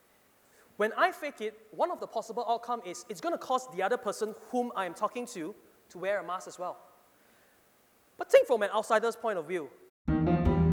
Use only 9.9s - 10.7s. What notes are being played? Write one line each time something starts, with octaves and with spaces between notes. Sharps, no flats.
E2 D#3
F3
E2 G3